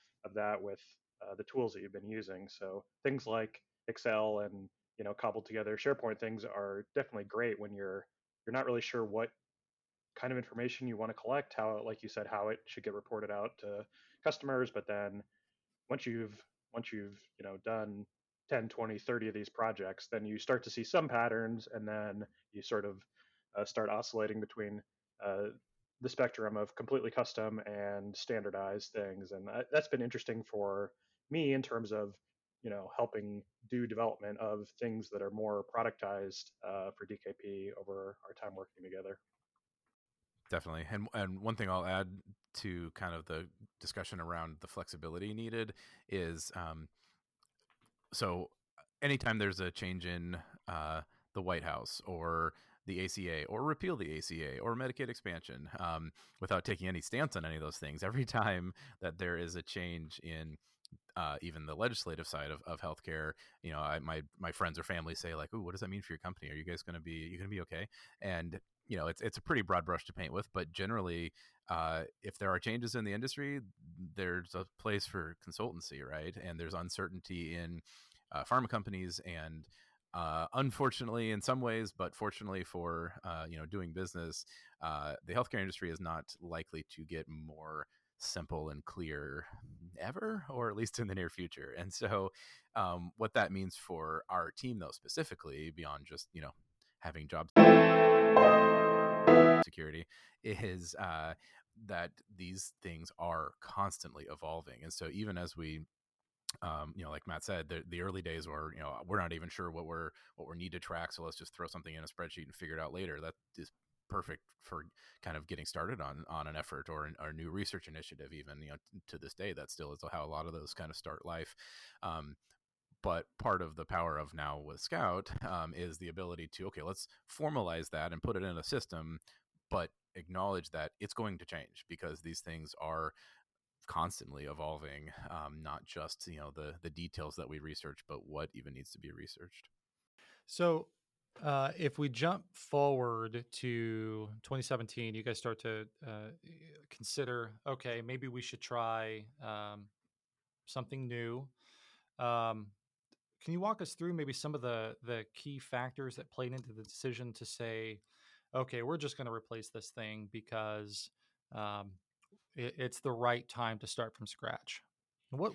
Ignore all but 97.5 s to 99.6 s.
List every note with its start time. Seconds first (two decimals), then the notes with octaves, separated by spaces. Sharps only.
97.56 E3 A3 C4 E4
98.37 C5
98.42 D#5
99.27 E3 B3 E5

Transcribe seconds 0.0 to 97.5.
of that with uh, the tools that you've been using. So things like Excel and you know cobbled together SharePoint things are definitely great when you're you're not really sure what kind of information you want to collect, how like you said, how it should get reported out to customers. But then once you've once you've you know done 10 20 30 of these projects then you start to see some patterns and then you sort of start oscillating between uh, the spectrum of completely custom and standardized things, and uh, that's been interesting for me in terms of you know helping do development of things that are more productized uh, for DKP over our time working together. Definitely, and and one thing I'll add to kind of the discussion around the flexibility needed is um, so anytime there's a change in uh, the White House or the ACA or repeal the ACA or Medicaid expansion um, without taking any stance on any of those things. Every time that there is a change in uh, even the legislative side of, of healthcare, you know, I, my my friends or family say like, "Ooh, what does that mean for your company? Are you guys going to be you going to be okay?" And you know, it's it's a pretty broad brush to paint with, but generally, uh, if there are changes in the industry, there's a place for consultancy, right? And there's uncertainty in uh, pharma companies and uh, unfortunately, in some ways, but fortunately for uh, you know doing business, uh, the healthcare industry is not likely to get more simple and clear ever, or at least in the near future. And so, um, what that means for our team, though, specifically beyond just you know having job